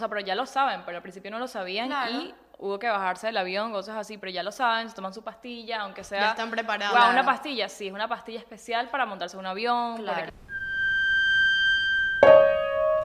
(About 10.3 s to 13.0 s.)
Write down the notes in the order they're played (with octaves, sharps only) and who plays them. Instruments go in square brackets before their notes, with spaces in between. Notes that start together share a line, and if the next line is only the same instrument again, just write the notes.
[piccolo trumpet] G6
[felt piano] C#5 D#5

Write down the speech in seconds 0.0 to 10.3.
sea, pero ya lo saben, pero al principio no lo sabían Claro. y hubo que bajarse del avión, cosas así, pero ya lo saben, se toman su pastilla, aunque sea... Ya están preparados. Wow, una pastilla, sí, es una pastilla especial para montarse en un avión. Claro.